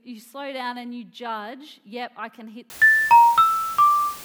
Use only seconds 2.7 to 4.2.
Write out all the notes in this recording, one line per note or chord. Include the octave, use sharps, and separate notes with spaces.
A6
A#5
E6
D6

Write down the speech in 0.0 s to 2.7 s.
you slow down and you judge, yep, I can hit